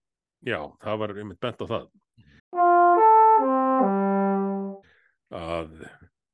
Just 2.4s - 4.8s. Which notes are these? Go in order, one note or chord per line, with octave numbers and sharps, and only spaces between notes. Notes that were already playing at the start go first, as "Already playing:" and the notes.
F4
A4
C4
G3